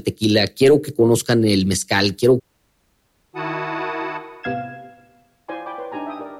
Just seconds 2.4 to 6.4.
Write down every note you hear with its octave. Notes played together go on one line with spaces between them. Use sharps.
D#3 E4 F#4 F#5 A5 D#6
A2 C3 B3 F5 G#6 E7
E4 F4 C5 D5 G#5 C6
D5 G5 B5 D6
B4 C#5 C6
D4 D#4 G4 G#5 A#5
E5 G5 D#6
G4 A#4 D5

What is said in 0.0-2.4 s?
tequila. Quiero que conozcan el mezcal. Quiero